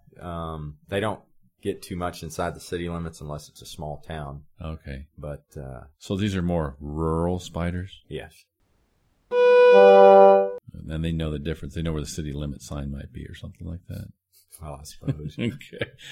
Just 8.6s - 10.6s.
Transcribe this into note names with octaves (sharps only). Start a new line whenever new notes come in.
B4
G3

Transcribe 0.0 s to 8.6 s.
Um, they don't get too much inside the city limits unless it's a small town. Okay. But, uh, So these are more rural spiders, yes.